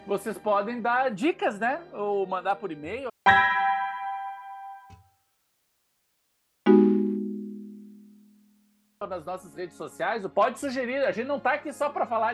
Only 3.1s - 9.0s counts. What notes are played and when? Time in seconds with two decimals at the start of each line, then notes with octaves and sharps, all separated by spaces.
3.26 G5 B5 E6 G6 G#6 A#6
6.66 G#3 B3 D#4 F#4 G4